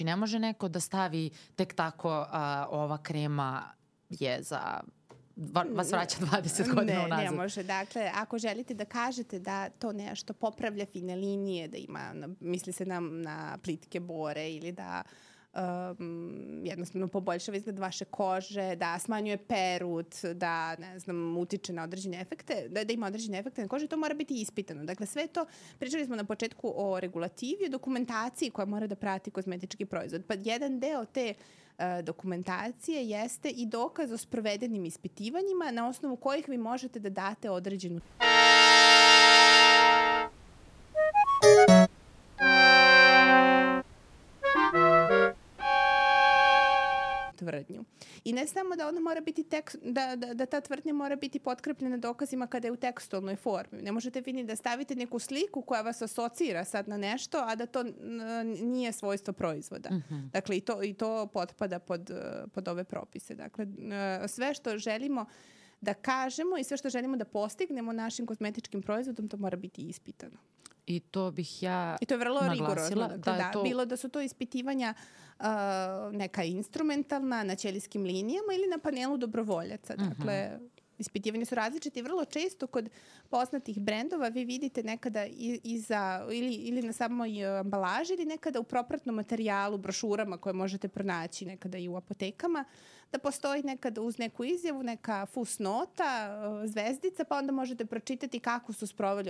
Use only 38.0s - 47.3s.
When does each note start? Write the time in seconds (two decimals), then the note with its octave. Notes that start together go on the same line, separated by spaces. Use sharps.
38.21 A#3 D#4 A4 A#4 F5 A#5
40.96 D#5
41.14 G#5
41.26 C#6
41.42 G#4 D5 D#5
41.56 F#5
41.68 F#3 C#5 E5
42.41 F#3 C4 G5
44.43 C#5
44.55 D#4 F4 G4
44.72 E3 F4 E5
45.08 G3 G4 A#4 C#5 F5
45.62 C#5 G5 G#5